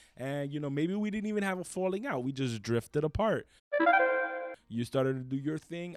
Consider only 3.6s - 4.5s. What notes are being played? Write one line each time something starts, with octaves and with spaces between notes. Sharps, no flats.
D5
E4
F5
G5
C5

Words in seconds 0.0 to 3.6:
And, you know, maybe we didn't even have a falling out. We just drifted apart.